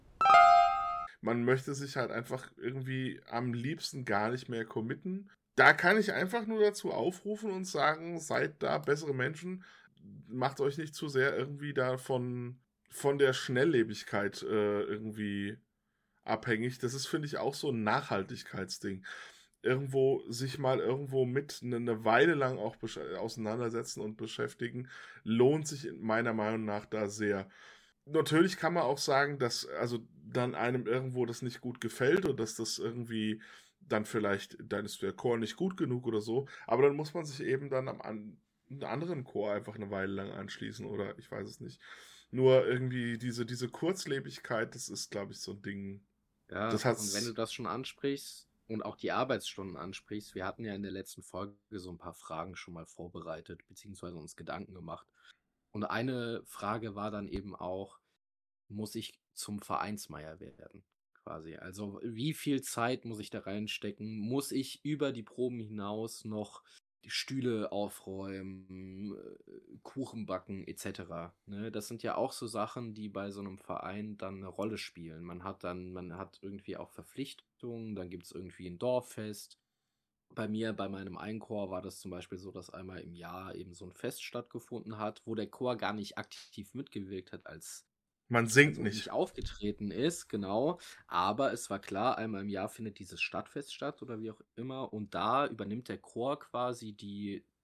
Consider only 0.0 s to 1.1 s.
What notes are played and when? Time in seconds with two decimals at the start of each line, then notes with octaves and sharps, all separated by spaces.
0.21 E6
0.25 G5
0.30 D#6
0.34 F5